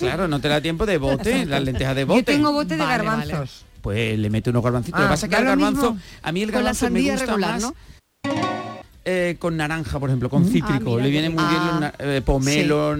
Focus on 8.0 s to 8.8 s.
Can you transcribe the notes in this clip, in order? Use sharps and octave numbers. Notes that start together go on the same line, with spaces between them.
C#4
D#4
F3
F#4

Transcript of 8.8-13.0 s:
Eh, con naranja, por ejemplo, con cítrico. mira le qué viene muy bien Ah, na- eh, pomelo, sí.